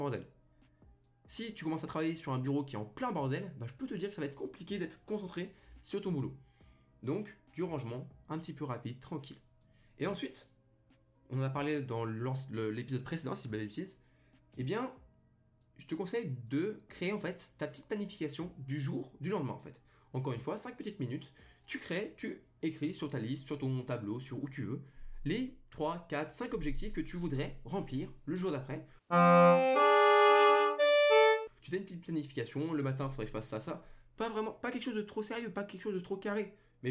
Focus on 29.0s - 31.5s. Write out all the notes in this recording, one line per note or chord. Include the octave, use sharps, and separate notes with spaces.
F3 C4
D4 G#4
D5
A4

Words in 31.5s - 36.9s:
Tu fais une petite planification, le matin, il faudrait que je fasse ça, ça. Pas vraiment, pas quelque chose de trop sérieux, pas quelque chose de trop carré, mais